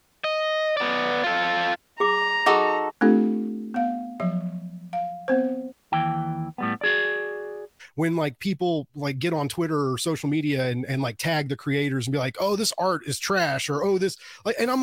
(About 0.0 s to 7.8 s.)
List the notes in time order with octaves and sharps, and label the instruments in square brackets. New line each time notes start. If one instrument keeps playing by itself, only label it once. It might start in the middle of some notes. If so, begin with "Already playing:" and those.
[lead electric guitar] D#5
B3 D5
F4 A4
[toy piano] G#4 D6 [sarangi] A#5
[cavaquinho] D#4 F#4 A4 [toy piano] G#4 D6
[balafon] A3 C4 D4 F4 G4 A4
B3 F5
F3 F#3 E5
F5
B3 C4 C5
[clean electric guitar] D#2 E3 G5
A2 G3 B3
F#4 G#4 D5